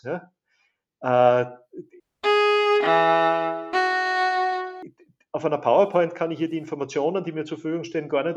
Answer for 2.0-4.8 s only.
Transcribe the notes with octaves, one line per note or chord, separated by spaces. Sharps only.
G#4
E3
F#4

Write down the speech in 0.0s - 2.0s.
Ja, äh,